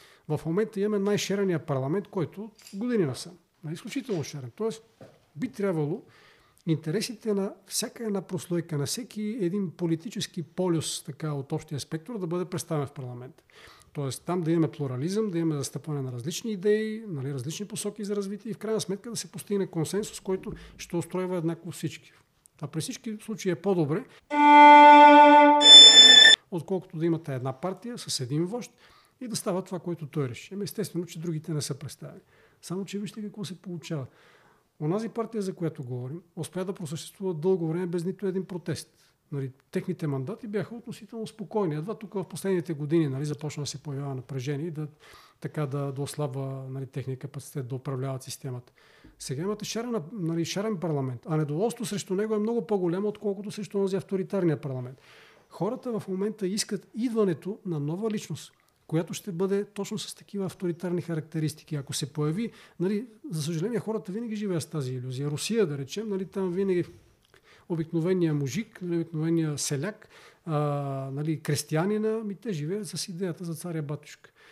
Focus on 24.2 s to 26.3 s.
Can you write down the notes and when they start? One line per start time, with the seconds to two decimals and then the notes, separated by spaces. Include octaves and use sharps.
24.36 D4
25.62 A6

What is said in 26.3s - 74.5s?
отколкото да имате една партия с един вожд и да става това, което той реши. Еми естествено, че другите не са представени. Само, че вижте какво се получава. Онази партия, за която говорим, успя да просъществува дълго време без нито един протест нали, техните мандати бяха относително спокойни. Едва тук в последните години нали, започна да се появява напрежение и да, така да, да ослабва нали, техния капацитет да управляват системата. Сега имате шарен, нали, шарен парламент, а недоволство срещу него е много по-голямо, отколкото срещу този авторитарния парламент. Хората в момента искат идването на нова личност, която ще бъде точно с такива авторитарни характеристики. Ако се появи, нали, за съжаление, хората винаги живеят с тази иллюзия. Русия, да речем, нали, там винаги обикновения мужик, нали, обикновения селяк, а, нали, крестиянина, ми те живеят с идеята за царя батюшка.